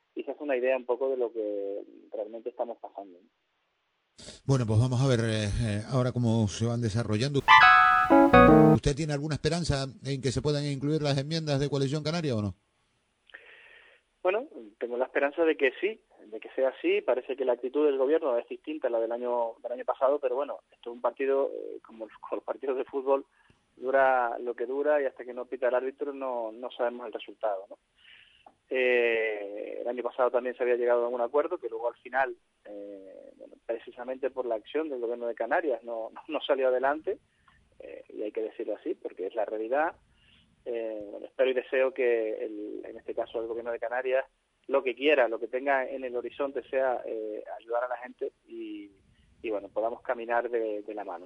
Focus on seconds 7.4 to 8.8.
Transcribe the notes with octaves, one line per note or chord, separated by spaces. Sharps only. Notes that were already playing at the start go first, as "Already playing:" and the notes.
A5 B5 C6 D6 A6 B6
F#5 D#6 E6 F#6 G#6
C#4 E4
A#1 B3 C#5 F#5 D#6
D#3 A3